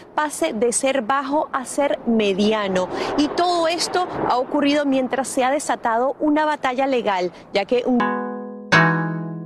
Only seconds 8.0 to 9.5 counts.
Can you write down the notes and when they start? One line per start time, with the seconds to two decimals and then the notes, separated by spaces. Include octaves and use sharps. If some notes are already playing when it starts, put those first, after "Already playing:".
Already playing: G#3 B3 F#4
8.72 E3 G#3 D#4 F#4